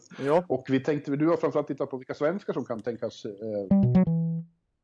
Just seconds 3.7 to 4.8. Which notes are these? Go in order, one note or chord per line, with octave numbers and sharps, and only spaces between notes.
G3
B2
F#3
E3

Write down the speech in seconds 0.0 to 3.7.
Ja. och vi tänkte, du har framförallt tittat på vilka svenskar som kan tänkas eh,